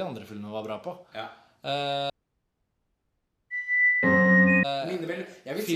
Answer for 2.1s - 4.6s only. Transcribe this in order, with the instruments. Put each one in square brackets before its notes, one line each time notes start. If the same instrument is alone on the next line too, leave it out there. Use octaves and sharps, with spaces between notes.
[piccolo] B6
[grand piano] F#2 C4 [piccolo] A#6
[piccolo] D#7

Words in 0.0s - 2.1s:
andre filmene var bra på. Ja.